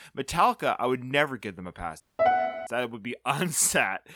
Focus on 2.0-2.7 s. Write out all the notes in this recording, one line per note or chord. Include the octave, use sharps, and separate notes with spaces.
E5
F#5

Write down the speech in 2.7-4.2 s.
That would be unsat.